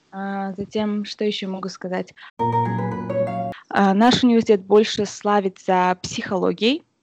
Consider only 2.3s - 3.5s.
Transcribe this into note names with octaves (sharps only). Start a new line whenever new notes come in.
A#2 A#4
A#4
F#3 C#4 G#4
B4
A#2 B4
C#5
F#3 C#4
F5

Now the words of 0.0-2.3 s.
А, затем, что еще могу сказать?